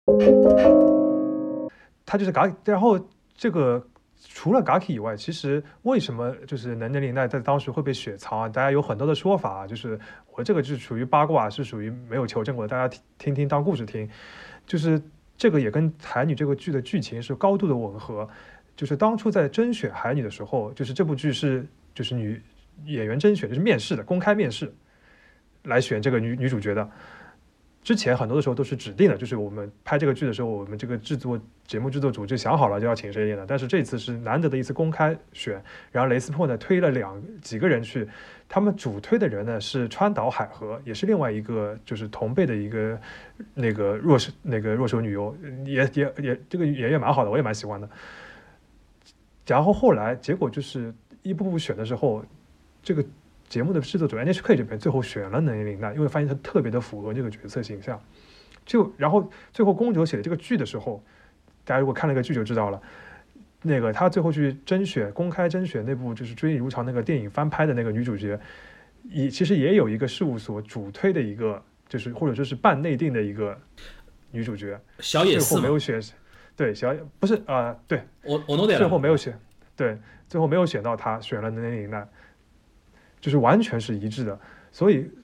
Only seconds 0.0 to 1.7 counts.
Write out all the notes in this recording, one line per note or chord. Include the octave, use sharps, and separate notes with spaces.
G#3 G#4 C5
C4 G#4 C5
C4 C5 D#5
D#4 C#5 E5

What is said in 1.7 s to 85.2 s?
他就是 Gaki，然后这个。除了 Gaki 以外，其实为什么就是能年龄代在当时会被雪藏啊？大家有很多的说法啊，就是我这个是属于八卦，是属于没有求证过的，大家听听听当故事听。就是这个也跟海女这个剧的剧情是高度的吻合。就是当初在甄选海女的时候，就是这部剧是就是女演员甄选，就是面试的公开面试来选这个女女主角的。之前很多的时候都是指定的，就是我们拍这个剧的时候，我们这个制作节目制作组就想好了就要请谁演的。但是这次是难得的一次公开选，然后雷斯珀呢推了两几个人去，他们主推的人呢是川岛海河，也是另外一个就是同辈的一个那个弱势那个弱手女优，也也也这个演员蛮好的，我也蛮喜欢的。然后后来结果就是一步步选的时候，这个。节目的制作组 NHK 这边最后选了能年玲奈，因为发现她特别的符合这个角色形象。就然后最后宫九写的这个剧的时候，大家如果看了个剧就知道了。那个他最后去甄选公开甄选那部就是《追忆如潮》那个电影翻拍的那个女主角，也其实也有一个事务所主推的一个，就是或者说是半内定的一个女主角。小野四没有选，对小野不是啊，对我我弄点最后没有选，对最后没有选到她，选了能年玲奈。就是完全是一致的，所以